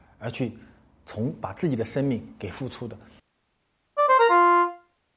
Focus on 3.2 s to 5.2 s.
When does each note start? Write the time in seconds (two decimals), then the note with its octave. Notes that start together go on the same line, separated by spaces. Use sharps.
3.98 D5
4.08 C5
4.19 A#4
4.30 F4